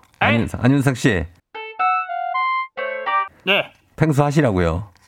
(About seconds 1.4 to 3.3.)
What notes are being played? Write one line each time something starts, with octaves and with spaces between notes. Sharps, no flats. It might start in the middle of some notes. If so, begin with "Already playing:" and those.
A4
F#5 E6
F5
C6
A3 C5 C#5
G4 D5 A#5 D6